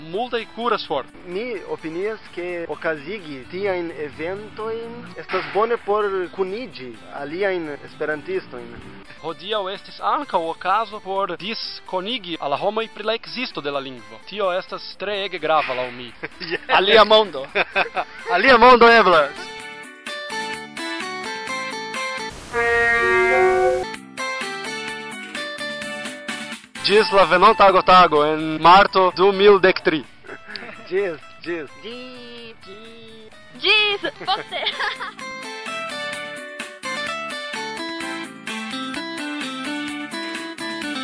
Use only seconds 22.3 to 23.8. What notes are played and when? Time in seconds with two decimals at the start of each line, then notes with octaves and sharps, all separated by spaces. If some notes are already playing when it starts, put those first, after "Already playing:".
22.54 A#3 A#4
23.01 F#4
23.30 F#4 C5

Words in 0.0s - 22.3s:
Multaj kuras for. Mi opinias ke okazigi tiajn eventojn estas bone por kuniĝi aliajn esperantistojn. Hodiaŭ estis ankaŭ okazo por diskonigi al homoj pri la ekzisto de la lingvo. Tio estas treege grava laŭ mi. Aliamondo, Aliamondo Amondo. Ali Amondo Evlas.